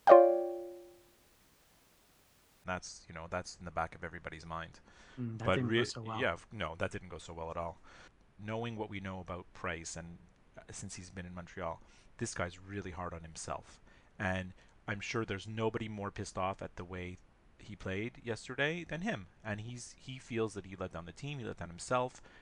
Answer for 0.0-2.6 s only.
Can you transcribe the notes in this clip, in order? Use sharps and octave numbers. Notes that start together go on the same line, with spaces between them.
F4 C#5 D5 F5 G5